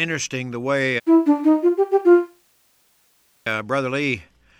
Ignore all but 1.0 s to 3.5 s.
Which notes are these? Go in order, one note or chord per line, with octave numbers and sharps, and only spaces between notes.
E4
D4
D#4
F4
G4
G4
F4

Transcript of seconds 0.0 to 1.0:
interesting the way